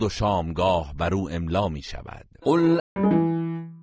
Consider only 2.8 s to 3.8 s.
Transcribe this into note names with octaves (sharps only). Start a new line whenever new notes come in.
G3
G#3
E3